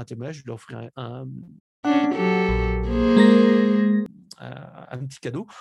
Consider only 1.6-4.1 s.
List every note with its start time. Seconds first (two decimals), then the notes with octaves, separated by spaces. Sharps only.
1.85 C#4 D4 F#5
2.14 F#3 G4 A4
2.49 A#1
2.88 A#3 G#4 C5
3.17 G#3 A#4 A#6